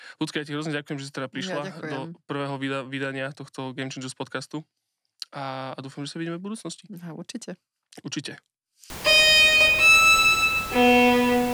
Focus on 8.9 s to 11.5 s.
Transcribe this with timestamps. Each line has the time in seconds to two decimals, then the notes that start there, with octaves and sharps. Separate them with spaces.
9.06 D#5
9.80 E6
10.73 B3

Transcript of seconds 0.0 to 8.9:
Ľudka, ja ti hrozne ďakujem, že si teda prišla Ja ďakujem. do prvého vyda- vydania tohto Game Changers podcastu a, a dúfam, že sa vidíme v budúcnosti. No, určite. Určite.